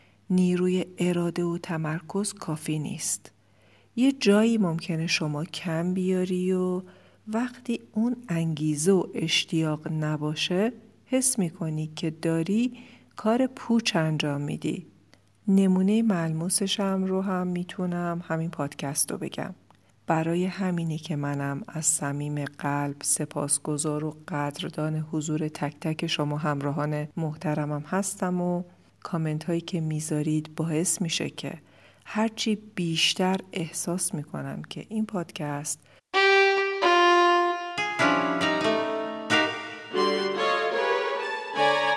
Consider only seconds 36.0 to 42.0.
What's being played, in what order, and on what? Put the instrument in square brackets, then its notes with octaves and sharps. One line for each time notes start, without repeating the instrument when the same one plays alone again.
[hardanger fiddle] G4
F4
[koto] G#4
F3 G3 C#4 D4 E4
G3 D#4 A#5
A3 D#4
D#4 F#4 G4 A#4 F5
[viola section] D3 G3 F#4 G4 D5 C6
F4 A4 C#5 D#5 F5
G4 G#4 A#4 B4 C#5
A5
D3 C#5 D5 G#5 A#5 B5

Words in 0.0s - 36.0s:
نیروی اراده و تمرکز کافی نیست. یه جایی ممکنه شما کم بیاری و وقتی اون انگیزه و اشتیاق نباشه حس می‌کنی که داری کار پوچ انجام میدی. نمونه ملموسشم رو هم می‌تونم همین پادکست رو بگم. برای همینه که منم از صمیم قلب سپاسگزار و قدردان حضور تک تک شما همراهان محترمم هستم و کامنت هایی که می‌ذارید باعث میشه که هرچی بیشتر احساس می‌کنم که این پادکست